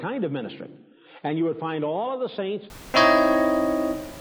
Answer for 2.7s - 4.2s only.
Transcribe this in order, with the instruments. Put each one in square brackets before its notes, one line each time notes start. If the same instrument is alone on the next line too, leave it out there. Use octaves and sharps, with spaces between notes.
[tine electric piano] C4 D#4 E4 C#5 D#5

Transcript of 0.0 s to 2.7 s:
kind of ministry. And you would find all of the saints